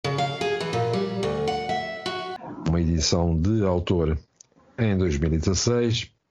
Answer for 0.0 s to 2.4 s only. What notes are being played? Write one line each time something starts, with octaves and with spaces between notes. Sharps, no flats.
C#3
F5
G#4
E3
A#2
G3
D2
F#5
E5
F#4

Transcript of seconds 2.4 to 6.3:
uma edição de autor. Em 2016,